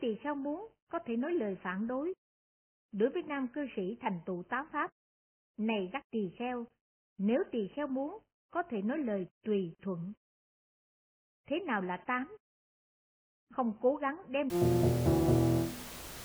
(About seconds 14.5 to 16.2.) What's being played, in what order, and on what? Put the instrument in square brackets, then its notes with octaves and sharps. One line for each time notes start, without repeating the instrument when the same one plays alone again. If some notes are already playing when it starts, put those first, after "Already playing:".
Already playing: [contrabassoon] F3
[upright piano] E1
E1
[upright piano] D2 [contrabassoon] E3
[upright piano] E1